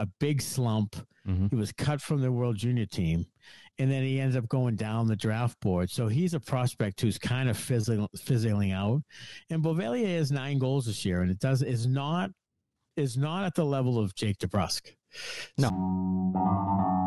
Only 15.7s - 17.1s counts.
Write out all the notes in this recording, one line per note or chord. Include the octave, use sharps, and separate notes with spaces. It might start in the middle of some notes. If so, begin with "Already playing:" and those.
Already playing: F#2
F#2
G2
G2
G2
F#2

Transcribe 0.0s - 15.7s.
a big slump. Mm-hmm. He was cut from the World Junior team, and then he ends up going down the draft board. So he's a prospect who's kind of fizzling, fizzling out. And Beauvillier has nine goals this year, and it does is not is not at the level of Jake DeBrusk. No.